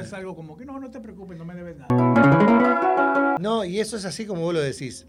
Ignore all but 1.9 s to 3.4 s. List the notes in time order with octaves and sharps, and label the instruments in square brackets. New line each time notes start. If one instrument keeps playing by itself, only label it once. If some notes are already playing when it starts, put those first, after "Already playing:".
Already playing: [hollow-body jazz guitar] B2 [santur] C#5
[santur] E4
[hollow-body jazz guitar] A#2 [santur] C#4
[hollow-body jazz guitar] C#3
[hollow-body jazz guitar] E3 [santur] B4
[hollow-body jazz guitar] G#3
[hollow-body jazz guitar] A#3 [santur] E4
[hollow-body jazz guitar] B3 [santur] E4
[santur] F#4
C#4
C#4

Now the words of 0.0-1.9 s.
es algo como que, no, no te preocupes, no me debes nada.